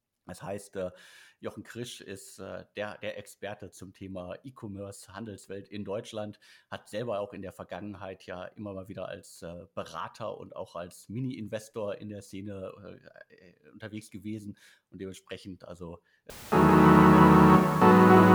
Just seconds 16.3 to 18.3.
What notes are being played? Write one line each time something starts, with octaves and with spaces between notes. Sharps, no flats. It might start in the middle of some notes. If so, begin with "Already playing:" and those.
E2 D#3 F#3 A3 G#4
G#4
B4
B4
C#5
B4
C#5
G#2 F#3 B3 A4
F#4
E4